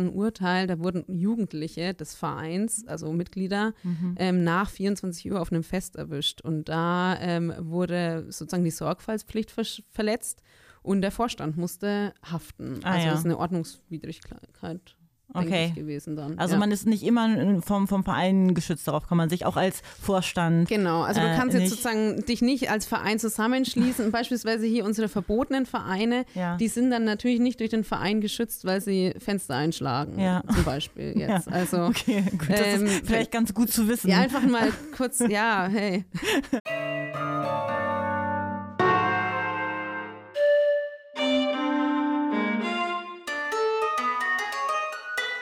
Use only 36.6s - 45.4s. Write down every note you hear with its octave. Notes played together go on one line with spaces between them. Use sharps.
D3 C#5 D#5 E5
D3 D5 D#5 F5 D#6
A2 C#5 A5
G2 A#3 D4
G#2 F3 F#4 A4 C5
D5
C4 D5
C4 D4
G#3 A#3
F4 F5
D4
A4
D#5
B3
F#4
G#4
C#5
D#5
F#6
B4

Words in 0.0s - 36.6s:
ein Urteil, da wurden Jugendliche des Vereins, also Mitglieder, mhm. ähm, nach 24 Uhr auf einem Fest erwischt. Und da ähm, wurde sozusagen die Sorgfaltspflicht ver verletzt und der Vorstand musste haften. Ah, also ja. das ist eine Ordnungswidrigkeit okay. gewesen dann. Also ja. man ist nicht immer vom, vom Verein geschützt, darauf kann man sich auch als Vorstand. Genau, also du äh, kannst jetzt sozusagen dich nicht als Verein zusammenschließen. Beispielsweise hier unsere verbotenen Vereine, ja. die sind dann natürlich nicht durch den Verein geschützt, weil sie Fenster einschlagen, ja. zum Beispiel jetzt. Ja. Also, okay, gut, das ähm, ist vielleicht ganz gut zu wissen. Ja, einfach mal kurz, ja, hey.